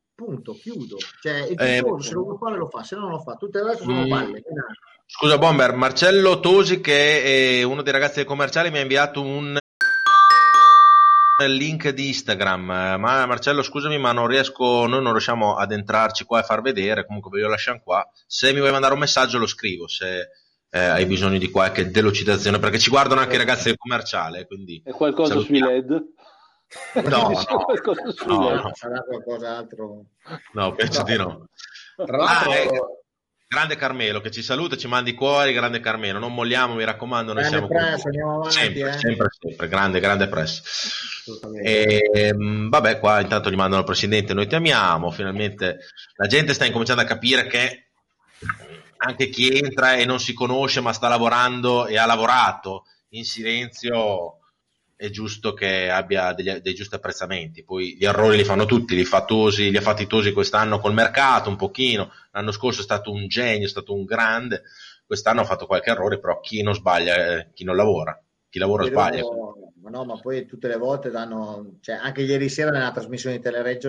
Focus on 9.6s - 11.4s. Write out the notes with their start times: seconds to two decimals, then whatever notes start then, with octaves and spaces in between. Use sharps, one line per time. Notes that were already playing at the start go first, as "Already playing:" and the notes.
9.81 G6
10.06 D6
10.30 A#6
10.54 D6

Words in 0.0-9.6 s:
Punto, chiudo. Cioè, il Eh, se lo vuole fare lo fa, se no non lo fa. Tutte le altre sono Mm. Scusa Bomber, Marcello Tosi che è uno dei ragazzi del commerciale mi ha inviato un